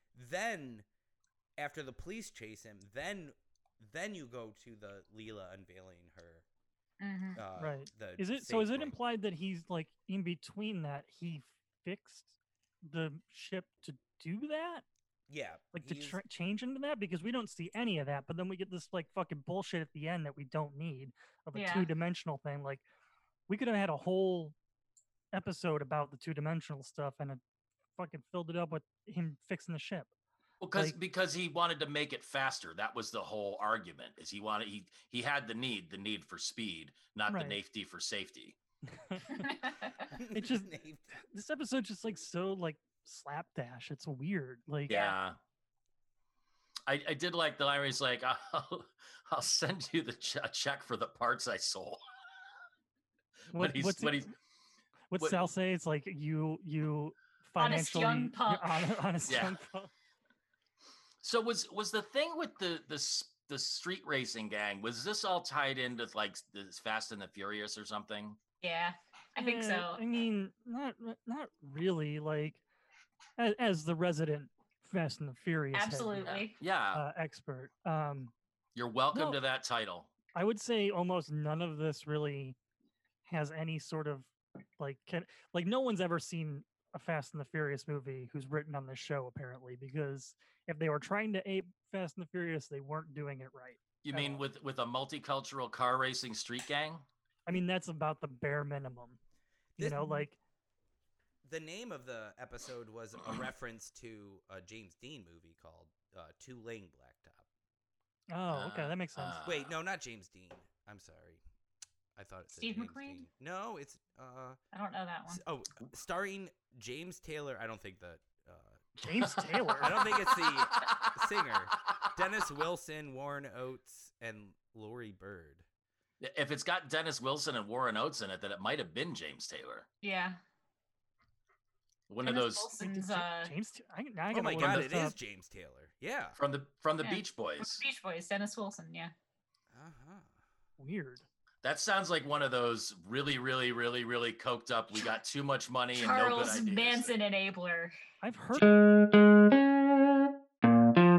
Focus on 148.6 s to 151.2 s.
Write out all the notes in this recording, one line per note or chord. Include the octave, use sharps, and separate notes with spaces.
G#3
G#3
C#4
A#2
F3